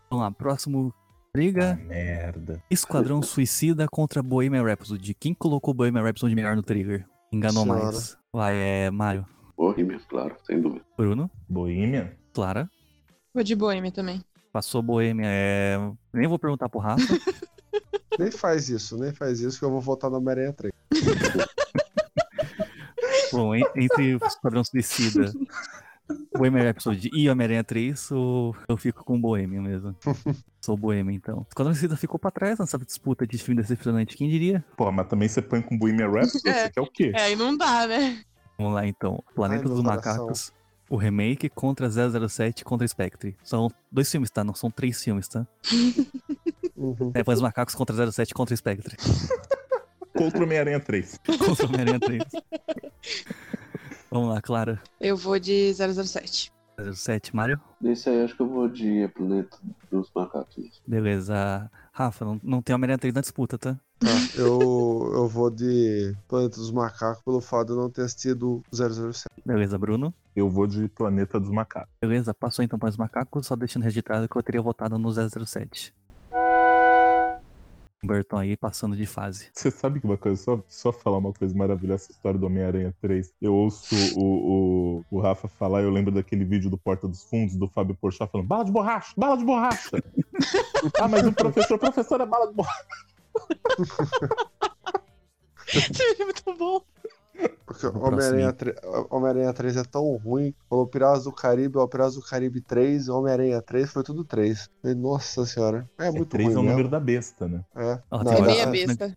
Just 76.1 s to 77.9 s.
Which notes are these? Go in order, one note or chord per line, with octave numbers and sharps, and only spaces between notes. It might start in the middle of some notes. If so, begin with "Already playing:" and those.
E4 B4 F#5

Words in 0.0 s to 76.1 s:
Vamos lá, próximo. Ah, Briga merda. Esquadrão Suicida contra Bohemian Rhapsody. Quem colocou Bohemian Rhapsody melhor no trigger? Enganou Senhora. mais. Vai, é Mario. Bohemian, claro, sem dúvida. Bruno. Bohemian? Clara. Vou de Boêmia também. Passou Bohemian. É... Nem vou perguntar pro Rafa. Nem faz isso, nem faz isso que eu vou votar no Homem-Aranha 3. Bom, en- entre o Esquadrão Suicida, Bohemian Rhapsody e Homem-Aranha 3, o- eu fico com Bohemian mesmo. Sou Bohemian, então. Esquadrão Suicida ficou pra trás nessa disputa de filme decepcionante. Quem diria? Pô, mas também você põe com Bohemian Rhapsody, É. você quer o quê? É, aí não dá, né? Vamos lá, então. Planeta Ai, dos meu coração. O remake contra 007 contra Spectre. São dois filmes, tá? Não são três filmes, tá? Uhum. É, dos Macacos contra 07 contra Spectre. Contra o Homem-Aranha 3. Contra Homem-Aranha 3. Vamos lá, Clara. Eu vou de 007. 07, Mario. Nesse aí acho que eu vou de Planeta dos Macacos. Beleza. Rafa, não, não tem Homem-Aranha 3 na disputa, tá? Tá, eu, eu vou de Planeta dos Macacos pelo fato de eu não ter assistido 007. Beleza, Bruno. Eu vou de Planeta dos Macacos. Beleza, passou então para os macacos, só deixando registrado que eu teria votado no 007.